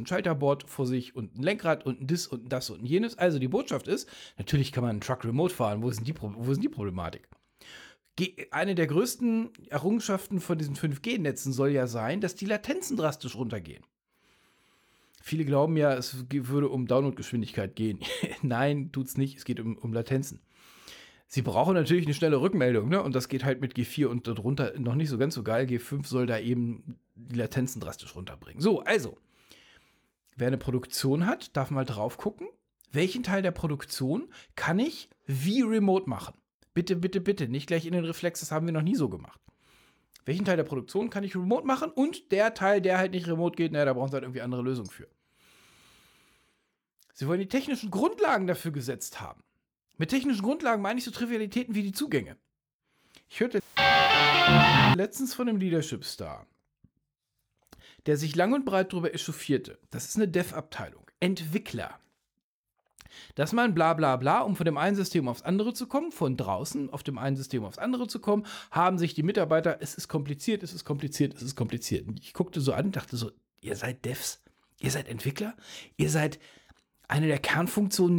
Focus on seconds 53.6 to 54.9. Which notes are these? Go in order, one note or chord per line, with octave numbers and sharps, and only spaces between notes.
G4 C#5
A4 F#5
F4
D2
A4 A#4
C3 G#3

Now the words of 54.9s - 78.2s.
letztens von einem Leadership Star, der sich lang und breit darüber echauffierte. Das ist eine Dev-Abteilung. Entwickler. Dass man bla bla bla, um von dem einen System aufs andere zu kommen, von draußen auf dem einen System aufs andere zu kommen, haben sich die Mitarbeiter, es ist kompliziert, es ist kompliziert, es ist kompliziert. Und ich guckte so an und dachte so, ihr seid Devs, ihr seid Entwickler, ihr seid eine der Kernfunktionen